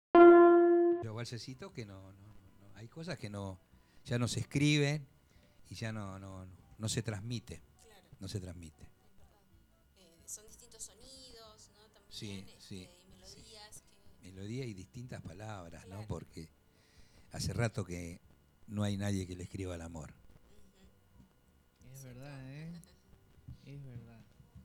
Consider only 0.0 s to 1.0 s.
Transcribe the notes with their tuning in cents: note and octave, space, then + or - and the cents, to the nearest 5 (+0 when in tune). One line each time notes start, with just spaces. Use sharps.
F4 -20